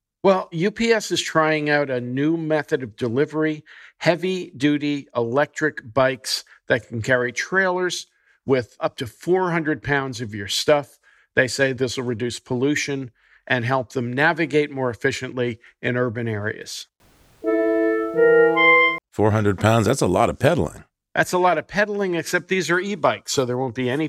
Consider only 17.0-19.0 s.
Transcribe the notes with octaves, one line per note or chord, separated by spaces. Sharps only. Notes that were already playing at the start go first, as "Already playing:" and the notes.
E4 A4
E3 A#4
C6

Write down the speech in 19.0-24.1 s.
400 pounds, that's a lot of pedaling. That's a lot of pedaling, except these are e bikes, so there won't be any